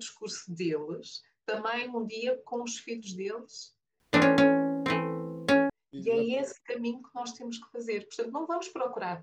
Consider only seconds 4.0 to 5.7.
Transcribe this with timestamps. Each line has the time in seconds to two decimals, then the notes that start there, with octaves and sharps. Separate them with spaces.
4.13 E3 A3 C4 D4
4.22 C#4
4.38 C#4
4.86 E3 A3 C4
5.48 C#4